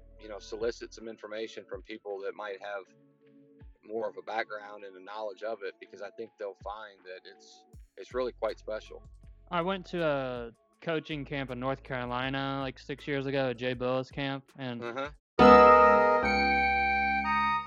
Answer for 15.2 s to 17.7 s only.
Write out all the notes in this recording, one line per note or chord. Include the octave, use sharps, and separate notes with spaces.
C#2 G#3 B3 G#4 A#4 D#5 E6
C#2 G5 C#7
A#5 D#6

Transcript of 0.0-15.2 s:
you know solicit some information from people that might have more of a background and a knowledge of it because I think they'll find that it's it's really quite special. I went to a coaching camp in North Carolina like six years ago, a Jay Bilas camp, and uh-huh.